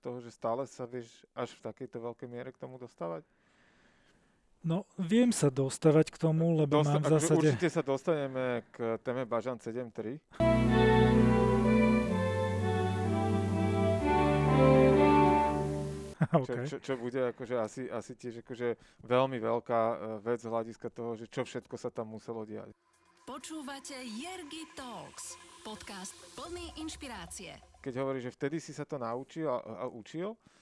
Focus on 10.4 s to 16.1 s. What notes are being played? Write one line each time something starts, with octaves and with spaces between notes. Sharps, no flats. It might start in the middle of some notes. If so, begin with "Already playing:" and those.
Already playing: B1 B2 A3 E4
F#4 A4
G4 B4
B4 D5
G2 F#3 A3 A4 C5
F#4 A4
E4 G4
E4 G4
D2 D3 G3 D4 F#4
C4 E4
D4 F#4